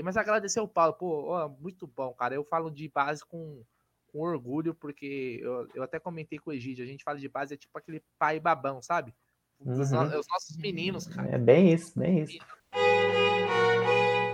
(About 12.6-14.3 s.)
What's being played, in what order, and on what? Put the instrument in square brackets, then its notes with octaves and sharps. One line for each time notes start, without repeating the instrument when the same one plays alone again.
[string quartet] G#2 F#3 G#4 B4
G#4 B4
A#2 F#3 F#4 A#4
G#4 B4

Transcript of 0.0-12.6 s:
Mas agradecer o Paulo, pô, ó, muito bom, cara. Eu falo de base com, com orgulho, porque eu, eu até comentei com o Egídio, a gente fala de base, é tipo aquele pai babão, sabe? Uhum. Os, os nossos meninos, cara. É bem isso, bem isso.